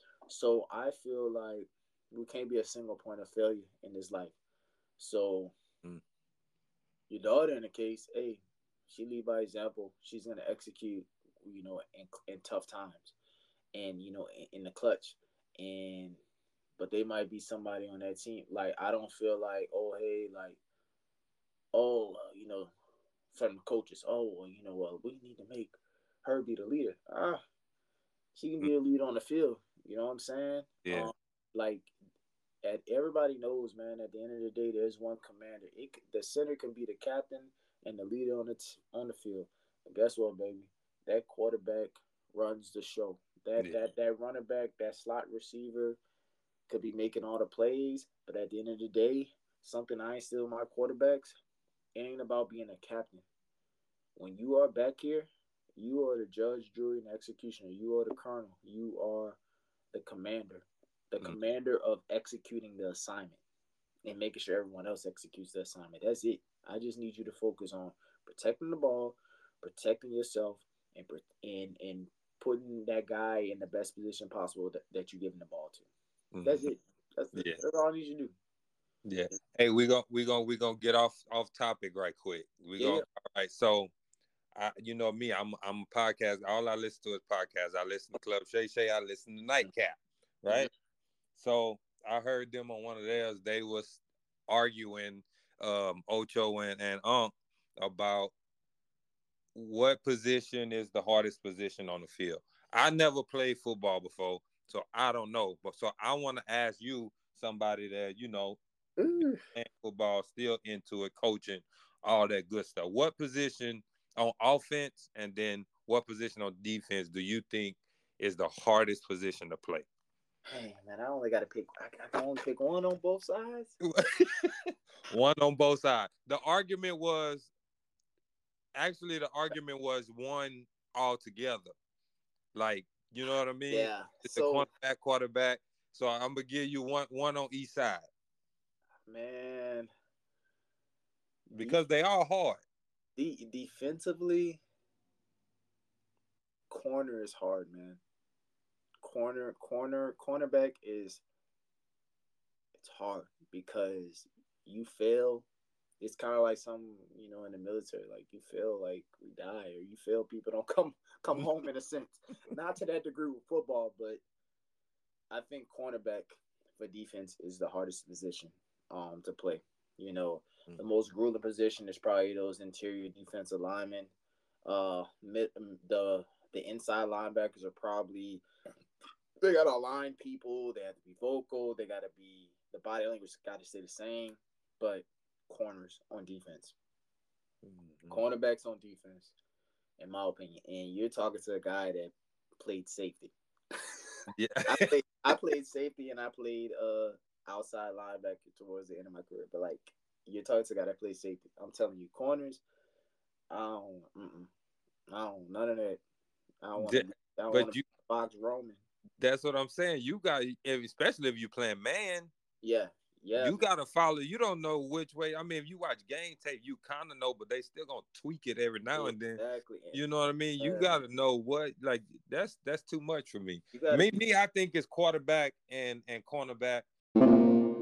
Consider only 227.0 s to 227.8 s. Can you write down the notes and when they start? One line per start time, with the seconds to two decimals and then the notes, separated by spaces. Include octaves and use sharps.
227.15 A2
227.20 C3
227.26 A#2